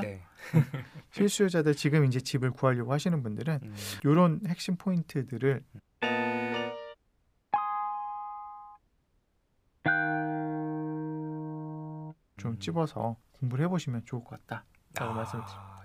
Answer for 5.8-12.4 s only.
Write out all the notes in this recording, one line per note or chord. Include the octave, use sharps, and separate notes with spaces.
A#2 A#3 B3 D#5 A5 F7
A#4 D5 F7
G#5 C6 D#6
D#3 F5 G5 F#6 G6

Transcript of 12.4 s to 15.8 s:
좀 찝어서 공부를 해보시면 좋을 것 같다. 라고 아, 말씀을 드립니다.